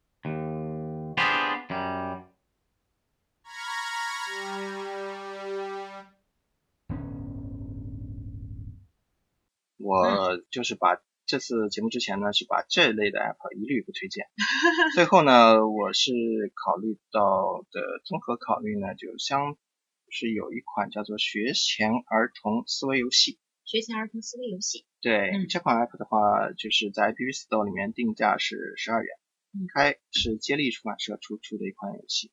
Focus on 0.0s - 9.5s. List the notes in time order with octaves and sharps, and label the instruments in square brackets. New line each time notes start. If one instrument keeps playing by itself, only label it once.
[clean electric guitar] D#2
B3 D4 F4 G4 G#4 C5
F#2 G3
[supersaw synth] A#5 B5 C#6 F6 G#6 A#6
G3
[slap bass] D1 G1 B3 C#4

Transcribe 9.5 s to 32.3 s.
我就是把这次节目之前呢，是把这类的 app 一律不推荐。最后呢，我是考虑到的综合考虑呢，就相是有一款叫做学前儿童思维游戏。学前儿童思维游戏，对、嗯这款 app 的话，就是在 App Store 里面定价是十二元，嗯开是接力出版社出出的一款游戏。